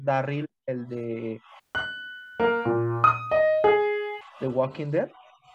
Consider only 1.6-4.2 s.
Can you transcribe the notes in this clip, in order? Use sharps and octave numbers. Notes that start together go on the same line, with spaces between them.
F#6
A#3
A#2
D#6
D#5
G#4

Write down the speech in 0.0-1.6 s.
Darryl, el de